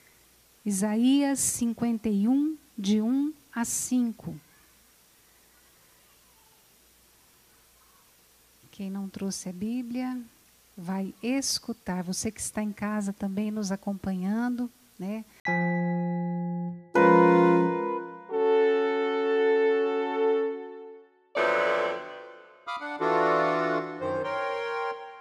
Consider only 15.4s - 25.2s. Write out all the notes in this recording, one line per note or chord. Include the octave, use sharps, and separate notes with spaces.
F3 G#5 B6
F3 G#3 C#4 F4 A#4 B4
C#4 F#4 A4
F2 D3 F#3 A3 B3 D5
F5 B5 D6 D#6 F6
D4 F#5
E3 D4 F4 F#4 A4
F#2 D#3 C5
A#4 C#5 G5 C6